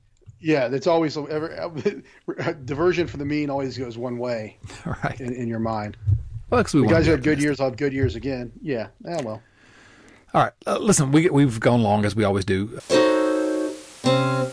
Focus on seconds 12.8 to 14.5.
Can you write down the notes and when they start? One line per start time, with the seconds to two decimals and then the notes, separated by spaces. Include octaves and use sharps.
12.90 D#4 F#4 A4 C5 C#5
14.04 C3 C4 C#4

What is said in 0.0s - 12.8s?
yeah, that's always ever, diversion from the mean always goes one way. Right. In, in your mind. Well, we the guys who had good years I'll have good years again. Yeah. Yeah, well. All right. Uh, listen, we, we've gone long as we always do.